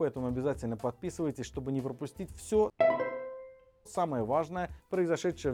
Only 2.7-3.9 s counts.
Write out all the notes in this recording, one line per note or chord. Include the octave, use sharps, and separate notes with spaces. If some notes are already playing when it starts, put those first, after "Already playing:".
E5
B5
C5